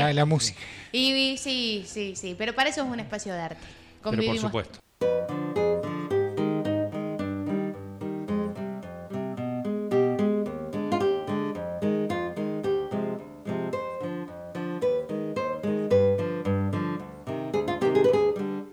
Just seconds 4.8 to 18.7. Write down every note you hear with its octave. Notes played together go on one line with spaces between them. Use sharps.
F2 B4
D3 F3
F2 G#4
D3 F3
G#2 G4
D#3 G#3
G#2 D#4
D#3 G#3
G2 D4
D#3 G3
G2
D#3 G3
F2 G#3
C3 G3
F2
C3 G3
B2
G#3
B2 G4
G#3
D#2
D3 G#3
F4
D#2 G4
D3 G#3
F2
D#3 G#3
F2 F4
D#3 G#3
D2 G4
C3 F3 G#3
D2
C3 F3 G#3
F2 C5
D3 F3
F2
D3 F3
D#2 B4
D#3 G#3
D#2 C5
D#3 G#3
G2 B4
D3 F3
G2
D3 F3
D2
C3 D#3
D2 G#4
F4
C3 D#3 G4
G#4
B4
D2 G#4
D3 G3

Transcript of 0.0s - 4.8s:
La, la música. Y, y sí, sí, sí, pero para eso es un espacio de arte. Convivimos- supuesto.